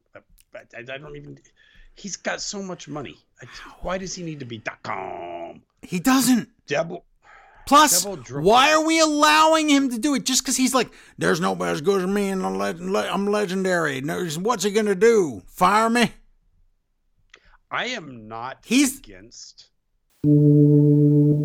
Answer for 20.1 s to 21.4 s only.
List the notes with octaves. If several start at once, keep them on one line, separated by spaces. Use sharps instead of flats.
D3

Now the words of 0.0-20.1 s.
but, I, I don't even. He's got so much money. Why does he need to be dot com? He doesn't. Devil. Plus, why are we allowing him to do it? Just because he's like, there's nobody as good as me and I'm, leg- le- I'm legendary. No, What's he going to do? Fire me? I am not He's- against.